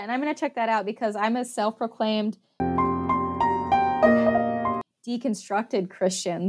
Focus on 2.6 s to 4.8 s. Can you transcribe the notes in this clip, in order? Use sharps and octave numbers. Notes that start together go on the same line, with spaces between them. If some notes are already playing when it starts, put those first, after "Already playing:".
Already playing: F2 C3 F3 G5
C6
C6
A#5
G5
A#2 A#3 D#5
D#5
F5
C6